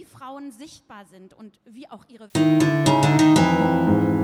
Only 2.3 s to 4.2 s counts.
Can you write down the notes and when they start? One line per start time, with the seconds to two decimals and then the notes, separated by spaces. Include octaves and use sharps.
2.35 D#3 E4
2.60 D3 E4
2.86 C#3 D#4
3.03 D3
3.11 D#4
3.19 D#3
3.36 F2 E3
3.61 F2
3.87 G#2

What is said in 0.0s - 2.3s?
Frauen sichtbar sind und wie auch ihre